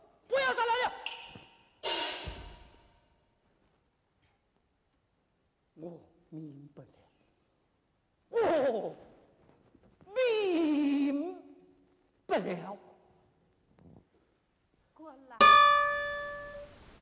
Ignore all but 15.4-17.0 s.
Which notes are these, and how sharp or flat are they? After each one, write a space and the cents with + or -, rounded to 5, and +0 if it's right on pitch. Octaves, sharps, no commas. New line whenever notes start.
D5 -20 D#6 -45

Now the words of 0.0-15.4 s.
不要再来了！我明白了，我明白了。过老，